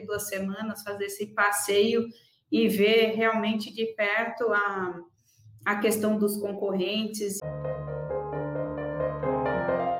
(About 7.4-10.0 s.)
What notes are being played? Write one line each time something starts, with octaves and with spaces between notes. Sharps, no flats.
D2 C5 D#5
C5 D#5
D2
A#4 D5
D2
G#4 C5
D3 A#4 D5
C5 D#5
D2
A#4 D5
D2
C5 D#5
C3 G#4 C5
A#4 D5
F2
C5 D#5
F5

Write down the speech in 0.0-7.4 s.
a duas semanas fazer esse passeio e ver realmente de perto a, a questão dos concorrentes